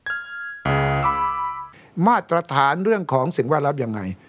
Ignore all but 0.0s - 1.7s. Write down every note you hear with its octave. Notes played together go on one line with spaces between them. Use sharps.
F6 G#6
C#2 C#3
B5 D6 E6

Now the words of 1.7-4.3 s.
มาตรฐานเรื่องของสิ่งแวดล้อมยังไง